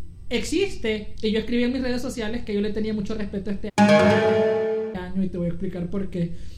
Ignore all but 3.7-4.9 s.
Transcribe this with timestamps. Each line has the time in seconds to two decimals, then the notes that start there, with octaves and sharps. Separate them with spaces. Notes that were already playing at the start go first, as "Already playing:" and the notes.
3.78 G#3
3.89 D#3
3.99 F#2
4.10 A3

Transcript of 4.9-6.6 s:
año y te voy a explicar por qué.